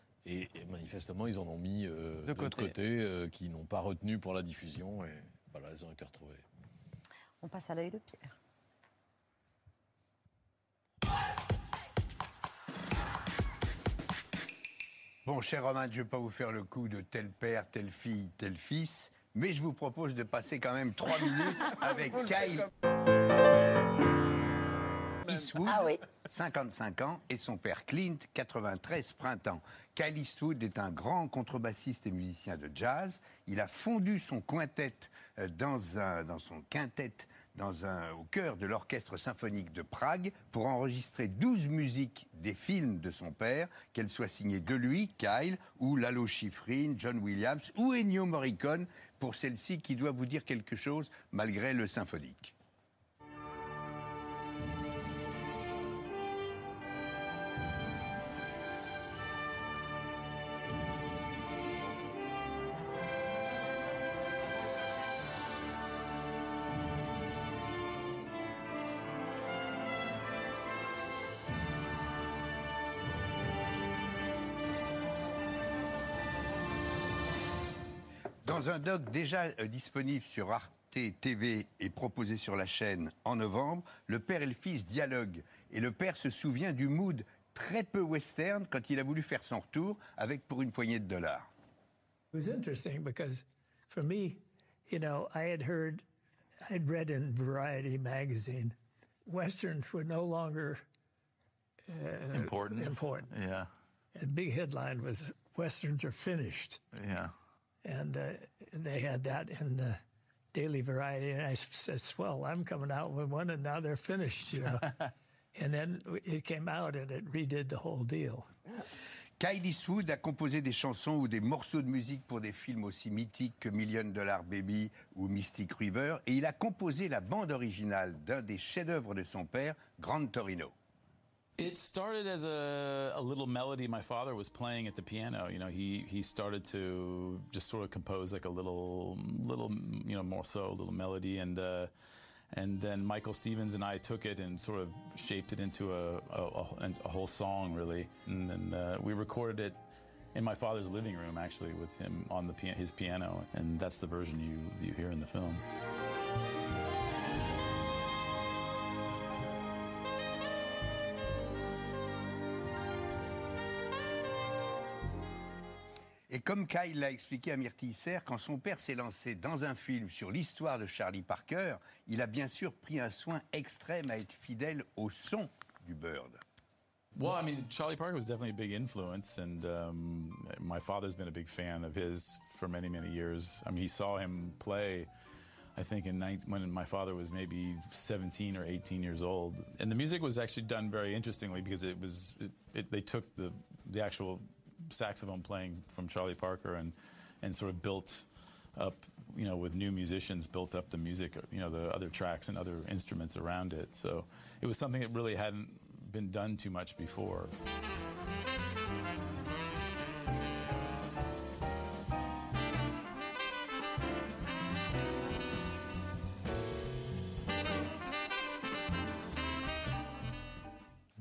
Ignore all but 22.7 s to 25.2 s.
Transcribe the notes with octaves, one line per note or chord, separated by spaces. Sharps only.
A1 C5
A2 C5
A1 D5
C5
D5
A2
F1
F2 D3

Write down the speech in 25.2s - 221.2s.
Eastwood, Ah oui. 55 ans, et son père Clint, 93 printemps. Kyle Eastwood est un grand contrebassiste et musicien de jazz. Il a fondu son quintet euh, dans, son quintet au cœur de l'orchestre symphonique de Prague pour enregistrer 12 musiques des films de son père, qu'elles soient signées de lui, Kyle, ou Lalo Schifrin, John Williams ou Ennio Morricone, pour celle-ci qui doit vous dire quelque chose malgré le symphonique. Dans un doc déjà euh, disponible sur Arte TV et proposé sur la chaîne en novembre, le père et le fils dialoguent. Et le père se souvient du mood très peu western quand il a voulu faire son retour avec pour une poignée de dollars. It was interesting because for me, you know, I had heard, I'd read in Variety magazine, Westerns were no longer uh, Important. Important. Yeah. The big headline was Westerns are finished. Yeah. And uh, they had that in the Daily Variety. And I said, swell, I'm coming out with one and now they're finished, you know. and then it came out and it redid the whole deal. Kyle Eastwood a composé des chansons ou des morceaux de musique pour des films aussi mythiques que Million Dollar Baby ou Mystic River, et il a composé la bande originale d'un des chefs-d'œuvre de son père, Grand Torino. It started as a, a little melody my father was playing at the piano. You know, he he started to just sort of compose like a little little you know morceau, a little melody, and uh, and then Michael Stevens and I took it and sort of shaped it into a a, a, a whole song really, and then uh, we recorded it. In my father's living room, actually, with him on the his piano, and that's the version you you hear in the film. Et comme Kyle l'a expliqué à Myrtille Isser, quand son père s'est lancé dans un film sur l'histoire de Charlie Parker, il a bien sûr pris un soin extrême à être fidèle au son du Bird. Well, I mean, Charlie Parker was definitely a big influence, and um, my father's been a big fan of his for many, many years. I mean, he saw him play, I think, in 19, when my father was maybe 17 or 18 years old. And the music was actually done very interestingly because it was, it, it, they took the, the actual saxophone playing from Charlie Parker and, and sort of built up, you know, with new musicians, built up the music, you know, the other tracks and other instruments around it. So it was something that really hadn't been done too much before.